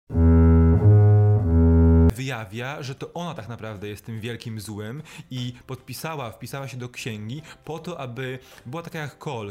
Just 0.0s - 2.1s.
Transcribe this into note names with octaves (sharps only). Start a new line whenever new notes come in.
E2
G#2
E2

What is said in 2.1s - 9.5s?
wyjawia, że to ona tak naprawdę jest tym wielkim złym i podpisała, wpisała się do księgi po to, aby była taka jak Cole